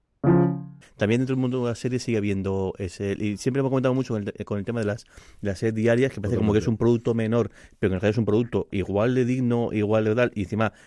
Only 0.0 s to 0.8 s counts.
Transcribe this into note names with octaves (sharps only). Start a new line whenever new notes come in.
C#3 F3